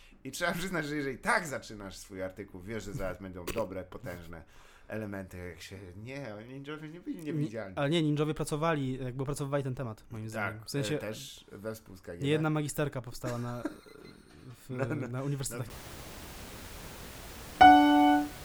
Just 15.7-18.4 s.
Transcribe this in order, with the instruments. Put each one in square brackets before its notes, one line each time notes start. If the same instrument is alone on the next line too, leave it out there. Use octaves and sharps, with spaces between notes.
[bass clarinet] D4 [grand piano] F#5